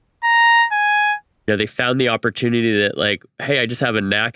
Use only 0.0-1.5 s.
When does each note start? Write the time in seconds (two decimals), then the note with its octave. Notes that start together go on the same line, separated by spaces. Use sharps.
0.24 A#5
0.72 G#5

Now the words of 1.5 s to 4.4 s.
know, they found the opportunity that, like, hey, I just have a knack